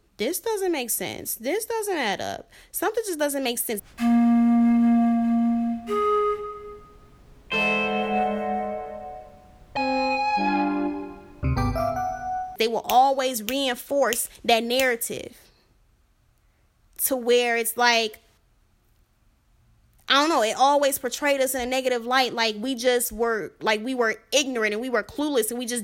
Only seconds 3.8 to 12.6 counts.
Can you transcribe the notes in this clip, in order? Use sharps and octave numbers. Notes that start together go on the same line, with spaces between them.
A#3
G#4
E3 G#3 A4 C5 D5 D#5 F#5
C4 G#5
G3 D4 F4
D2 C3
G#1 B3 G5 D6
E5 F5 D6
F#5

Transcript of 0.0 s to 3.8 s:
this doesn't make sense. This doesn't add up. Something just doesn't make sense.